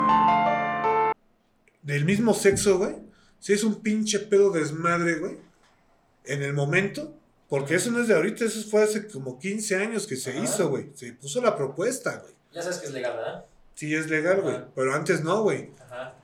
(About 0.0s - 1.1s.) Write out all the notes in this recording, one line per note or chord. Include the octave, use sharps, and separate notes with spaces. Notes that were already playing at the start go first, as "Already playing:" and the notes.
Already playing: F2 D3 A3 C6
A5
F5
D5
A4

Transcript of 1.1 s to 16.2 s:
del mismo sexo, güey. Si es un pinche pedo desmadre, güey. En el momento. Porque eso no es de ahorita, eso fue hace como 15 años que se Ajá. hizo, güey. Se puso la propuesta, güey. Ya sabes que es legal, ¿verdad? Sí, es legal, güey. Pero antes no, güey. Ajá.